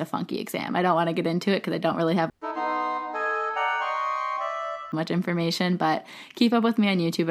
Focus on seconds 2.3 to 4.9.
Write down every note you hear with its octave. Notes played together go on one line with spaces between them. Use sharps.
D#4 E4 A4
B3 D#4 C6
A4 D#5 G#5
D5 F#5 G5 A#5
D#5 G5 C6 C#6
D5 E5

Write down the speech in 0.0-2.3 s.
a funky exam. I don't want to get into it because I don't really have